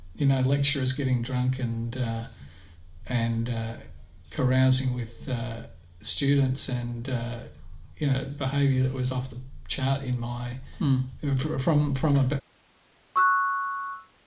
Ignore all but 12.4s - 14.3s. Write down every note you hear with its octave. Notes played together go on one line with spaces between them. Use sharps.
C#6 E6 F#6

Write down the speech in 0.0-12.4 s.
you know, lecturers getting drunk and uh, and uh, carousing with uh, students, and uh, you know, behaviour that was off the chart in my Mm. from from a